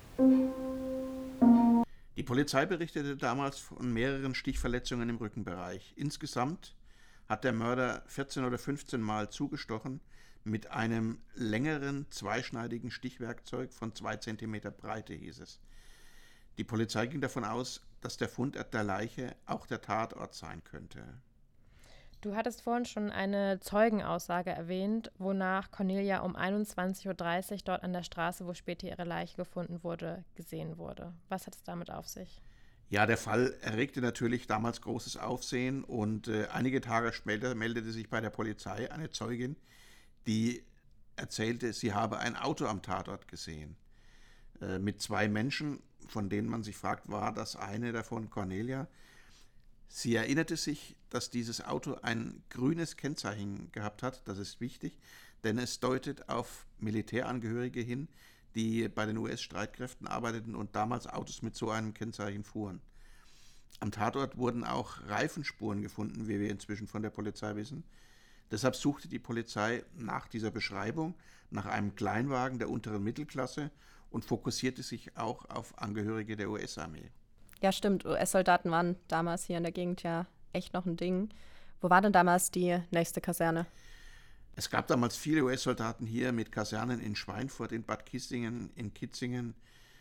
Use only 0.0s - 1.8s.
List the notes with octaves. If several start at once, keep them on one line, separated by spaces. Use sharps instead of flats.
C4
A#3